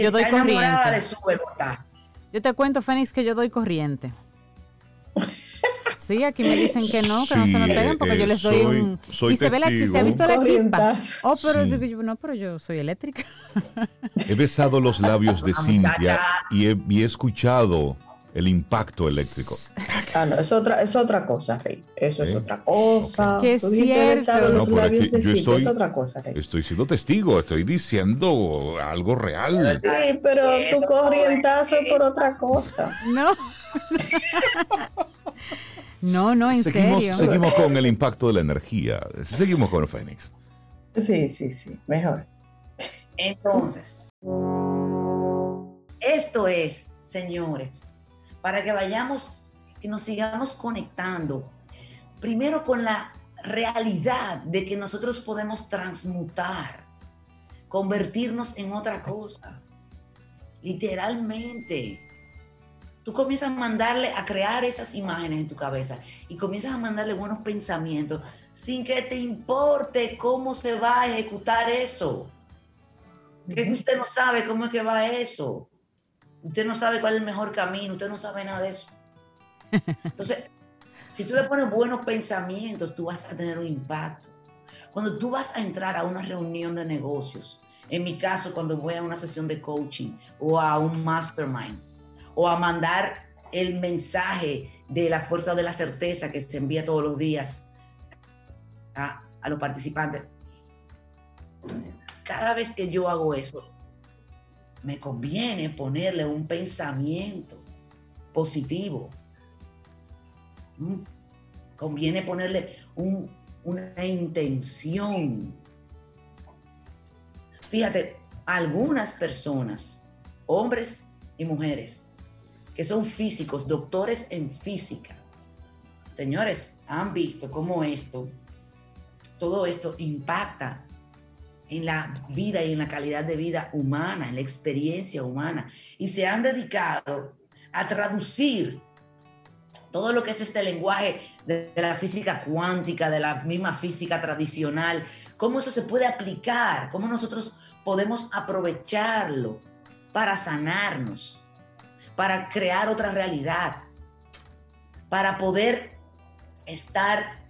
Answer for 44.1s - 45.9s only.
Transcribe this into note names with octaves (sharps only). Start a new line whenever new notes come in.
F#2 C#3 F#3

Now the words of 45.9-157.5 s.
esto es, señores, para que vayamos, que nos sigamos conectando, primero con la realidad de que nosotros podemos transmutar, convertirnos en otra cosa, literalmente tú comienzas a mandarle, a crear esas imágenes en tu cabeza y comienzas a mandarle buenos pensamientos sin que te importe cómo se va a ejecutar eso. Que usted no sabe cómo es que va eso. Usted no sabe cuál es el mejor camino, usted no sabe nada de eso. Entonces, si tú le pones buenos pensamientos, tú vas a tener un impacto. Cuando tú vas a entrar a una reunión de negocios, en mi caso, cuando voy a una sesión de coaching o a un mastermind, o a mandar el mensaje de la fuerza de la certeza que se envía todos los días a, los participantes. Cada vez que yo hago eso, me conviene ponerle un pensamiento positivo. Mm, conviene ponerle una intención. Fíjate, algunas personas, hombres y mujeres, que son físicos, doctores en física. Señores, han visto cómo esto, todo esto impacta en la vida y en la calidad de vida humana, en la experiencia humana, y se han dedicado a traducir todo lo que es este lenguaje de, la física cuántica, de la misma física tradicional, cómo eso se puede aplicar, cómo nosotros podemos aprovecharlo para sanarnos, para crear otra realidad, para poder estar